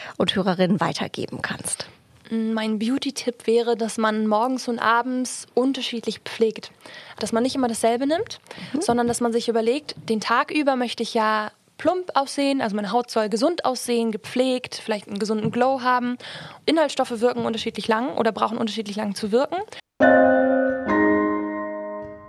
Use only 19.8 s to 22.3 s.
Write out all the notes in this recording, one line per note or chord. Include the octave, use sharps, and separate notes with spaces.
C4 C#5 D#5 F5 F#6 A6
G#3 D#4 C6 A#6